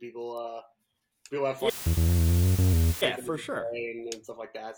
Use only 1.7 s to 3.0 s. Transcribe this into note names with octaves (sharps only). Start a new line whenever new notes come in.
E2
E2
F2
E2
F2
F#2
F#2
E2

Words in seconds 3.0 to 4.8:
Yeah, for sure. And, and stuff like that.